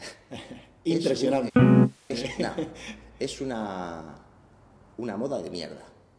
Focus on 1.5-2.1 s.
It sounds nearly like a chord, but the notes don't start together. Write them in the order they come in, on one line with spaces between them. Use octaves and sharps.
B3 C3 F#3 G#3